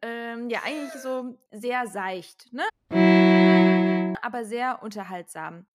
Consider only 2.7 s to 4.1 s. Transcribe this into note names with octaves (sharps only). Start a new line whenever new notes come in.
F#3 E4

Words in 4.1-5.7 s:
aber sehr unterhaltsam.